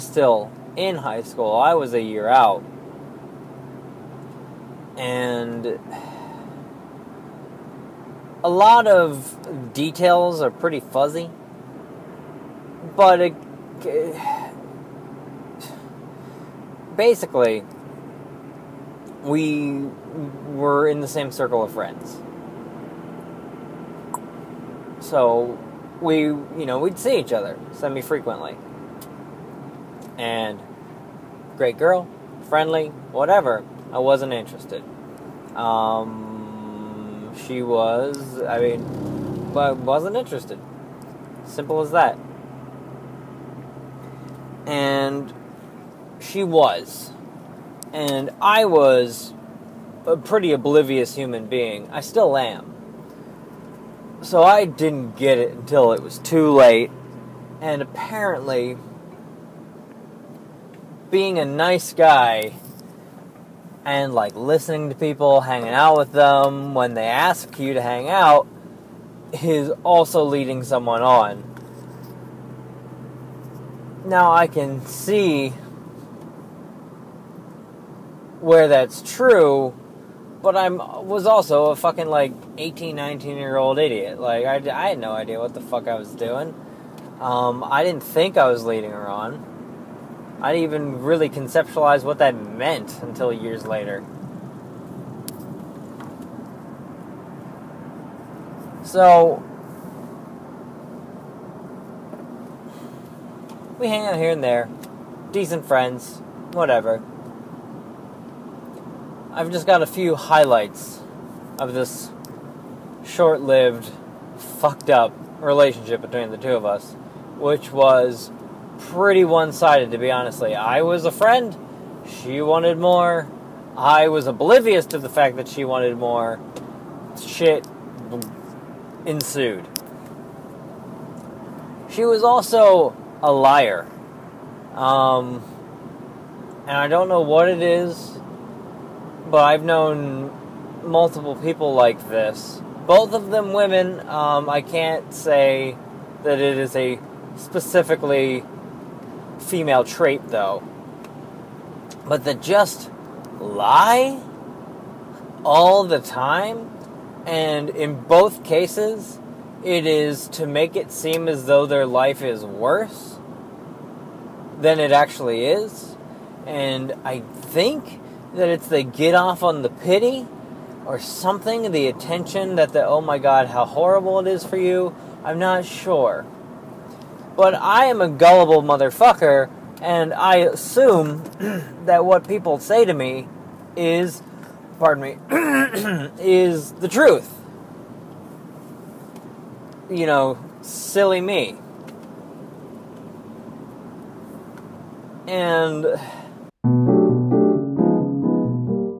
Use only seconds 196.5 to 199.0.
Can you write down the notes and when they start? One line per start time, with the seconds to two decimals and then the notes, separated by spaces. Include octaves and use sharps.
196.64 B2
196.86 F#3 A3 D4 G4
197.09 B2
197.31 F#3 A3 D4 G4
197.55 C#3
197.76 F3 G#3 B3 D#4
198.00 C#3
198.22 F3 G#3 B3 D#4
198.45 B2
198.67 G3 A#3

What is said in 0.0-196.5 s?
still in high school, I was a year out. And a lot of details are pretty fuzzy, but it, basically, we were in the same circle of friends. So we, you know, we'd see each other semi frequently. And great girl, friendly, whatever. I wasn't interested. Um, she was, I mean, but wasn't interested. Simple as that. And she was. And I was a pretty oblivious human being. I still am so I didn't get it until it was too late. And apparently, being a nice guy and like listening to people, hanging out with them when they ask you to hang out is also leading someone on. Now I can see where that's true but I'm was also a fucking like 18, 19 year old idiot. Like I, I had no idea what the fuck I was doing. Um, I didn't think I was leading her on. I didn't even really conceptualize what that meant until years later. So we hang out here and there, decent friends, whatever. I've just got a few highlights of this short lived, fucked up relationship between the two of us, which was pretty one sided, to be honestly. I was a friend, she wanted more. I was oblivious to the fact that she wanted more. Shit ensued. She was also a liar. Um, and I don't know what it is but I've known multiple people like this. Both of them women. Um, I can't say that it is a specifically female trait, though. But that just lie all the time, and in both cases, it is to make it seem as though their life is worse than it actually is. And I think that it's the get off on the pity or something, the attention that the oh my god, how horrible it is for you, I'm not sure. But I am a gullible motherfucker, and I assume that what people say to me is, pardon me, is the truth. You know, silly me. And